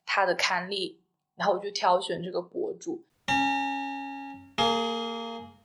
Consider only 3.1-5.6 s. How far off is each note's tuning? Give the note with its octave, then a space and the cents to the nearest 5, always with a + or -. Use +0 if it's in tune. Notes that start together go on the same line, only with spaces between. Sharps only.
C#4 -10 A#5 -45
A#3 -20 G#4 +20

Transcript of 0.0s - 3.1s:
他的刊例，然后我就挑选这个博主。